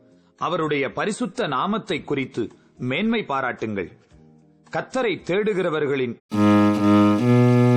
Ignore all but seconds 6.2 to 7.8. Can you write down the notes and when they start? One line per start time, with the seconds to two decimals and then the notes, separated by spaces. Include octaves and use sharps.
6.34 G#2
6.81 G#2
7.25 B2